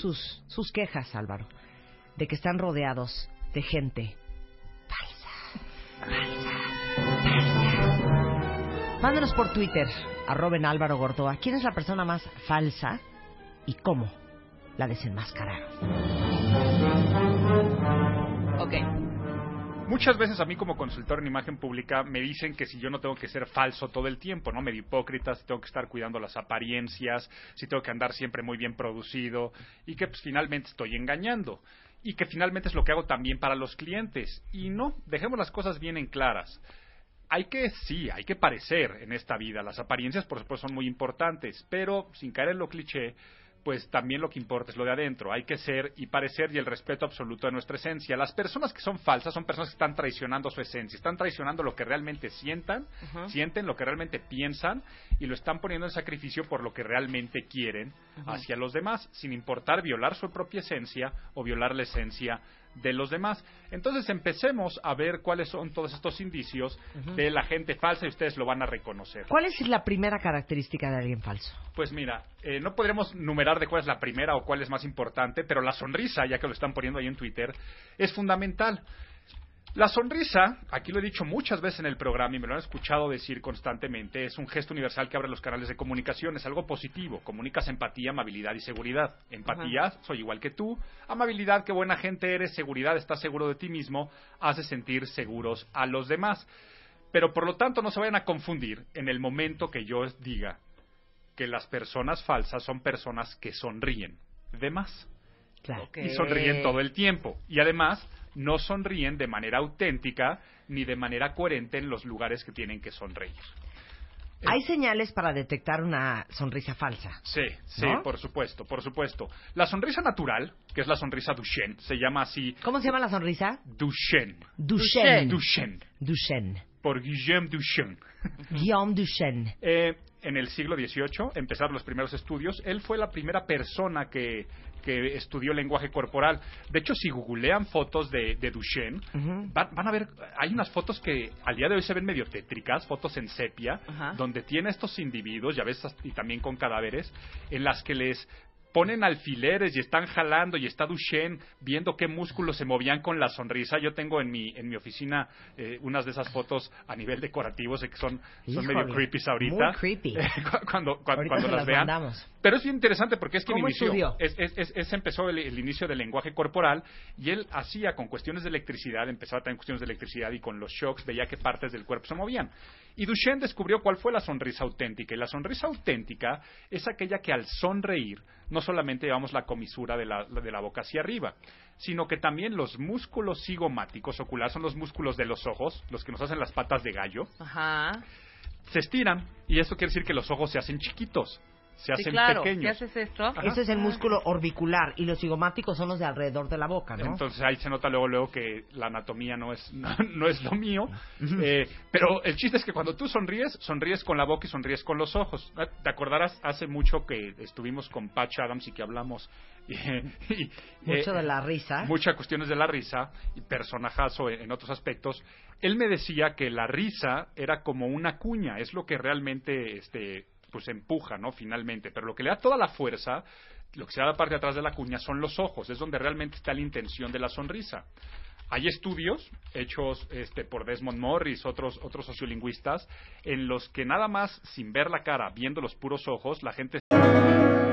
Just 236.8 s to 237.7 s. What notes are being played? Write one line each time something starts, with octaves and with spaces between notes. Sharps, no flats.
G#1 G#2 E3 C#4
B3
B3
E4
C#4